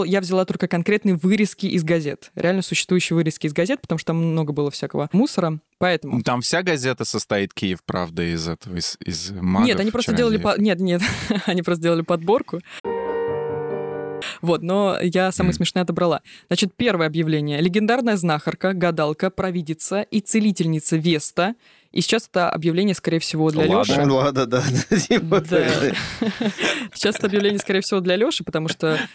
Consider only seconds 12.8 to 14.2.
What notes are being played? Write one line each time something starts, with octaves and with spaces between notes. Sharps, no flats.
G3 A#4
C5
D4 A#4
D3 D5
D3
G3 D5
D4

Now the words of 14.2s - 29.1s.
Вот, но я самое смешное отобрала. Значит, первое объявление. Легендарная знахарка, гадалка, провидица и целительница Веста. И сейчас это объявление, скорее всего, для Лада. Леши. Ладно, да. типа, Да. Сейчас это объявление, скорее всего, для Леши, потому что...